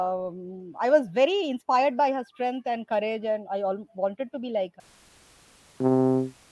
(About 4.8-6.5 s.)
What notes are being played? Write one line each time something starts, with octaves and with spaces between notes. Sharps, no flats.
C3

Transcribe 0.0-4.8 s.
I was very inspired by her strength and courage and I wanted to be like